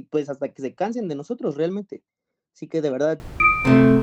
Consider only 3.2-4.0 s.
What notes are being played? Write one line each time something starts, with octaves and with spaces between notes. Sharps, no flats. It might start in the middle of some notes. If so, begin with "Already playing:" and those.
D#6 D7
C3 A3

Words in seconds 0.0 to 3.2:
pues hasta que se cansen de nosotros realmente. Así que de verdad